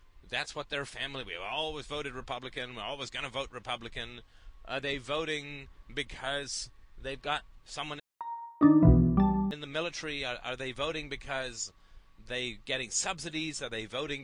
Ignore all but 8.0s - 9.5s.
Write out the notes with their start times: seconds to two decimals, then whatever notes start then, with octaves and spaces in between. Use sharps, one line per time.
8.21 A#5
8.61 D#3 D4 D#4
8.83 B1 B2 E3
9.17 G3 A5